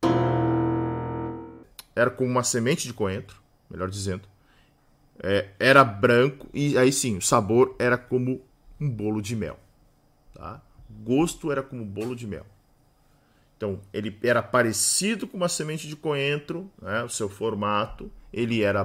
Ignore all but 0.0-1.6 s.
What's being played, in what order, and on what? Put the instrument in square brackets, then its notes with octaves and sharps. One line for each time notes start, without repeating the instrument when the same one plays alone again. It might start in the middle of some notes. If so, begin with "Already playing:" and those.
[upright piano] E1 E3 [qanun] C4 E4 F4